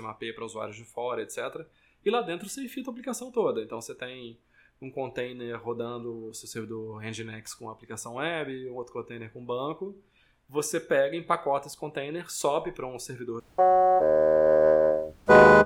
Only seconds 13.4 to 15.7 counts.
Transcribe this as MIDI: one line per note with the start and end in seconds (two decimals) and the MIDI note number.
13.58 13.97 54
14.01 15.06 39
15.29 15.61 39
15.29 15.51 47
15.29 15.61 56
15.29 15.61 71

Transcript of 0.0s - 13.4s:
mapeia para usuários de fora, etc. E lá dentro você enfita a aplicação toda. Então você tem um container rodando o seu servidor Nginx com aplicação web, um outro container com banco, você pega, empacota esse container, sobe para um servidor